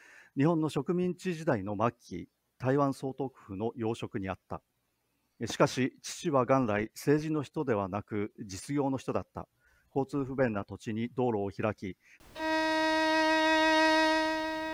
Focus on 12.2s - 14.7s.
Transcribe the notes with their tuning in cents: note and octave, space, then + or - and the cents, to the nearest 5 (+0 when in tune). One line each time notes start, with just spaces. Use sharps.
D#4 +25